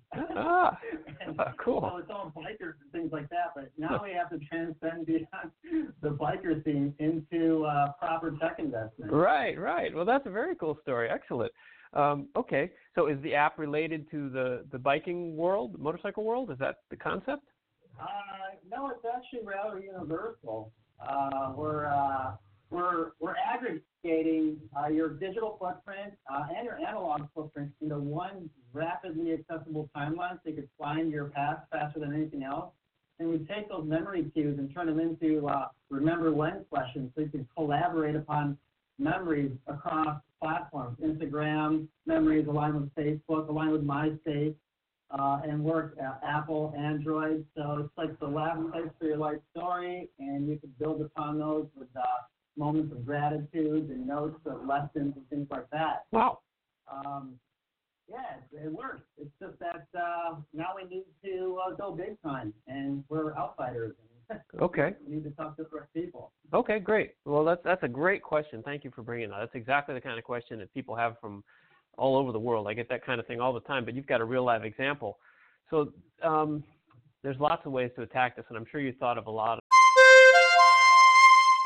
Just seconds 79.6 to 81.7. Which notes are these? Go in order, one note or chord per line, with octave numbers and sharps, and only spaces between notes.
C6
C5
F5
C6